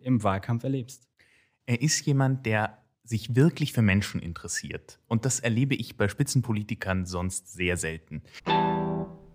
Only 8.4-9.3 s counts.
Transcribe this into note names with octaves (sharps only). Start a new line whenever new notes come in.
E2 E3 G3 A5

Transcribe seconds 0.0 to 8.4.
im Wahlkampf erlebst? Er ist jemand, der sich wirklich für Menschen interessiert. Und das erlebe ich bei Spitzenpolitikern sonst sehr selten.